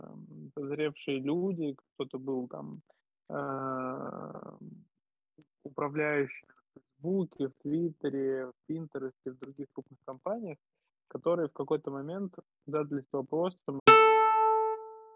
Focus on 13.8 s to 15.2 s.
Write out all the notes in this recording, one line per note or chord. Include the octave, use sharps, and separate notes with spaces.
A4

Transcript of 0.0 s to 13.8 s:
созревшие люди, кто-то был там управляющий в Фейсбуке, в Твиттере, в Пинтересте, в других крупных компаниях, которые в какой-то момент задались вопросом,